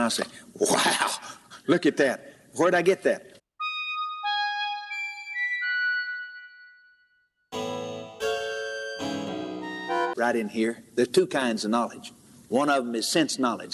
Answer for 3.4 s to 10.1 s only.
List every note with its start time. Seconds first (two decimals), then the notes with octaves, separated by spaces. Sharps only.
3.60 D#6
4.23 G#5
4.91 D7
5.34 B6
5.61 F#6
7.52 A2 E3 B3
8.20 A4 C#5 F5 G6
8.99 G#2 C#3 E3
9.27 B1
9.62 A#5
9.89 F4 B4 G5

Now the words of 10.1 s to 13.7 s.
Right in here. There's two kinds of knowledge. One of them is sense knowledge.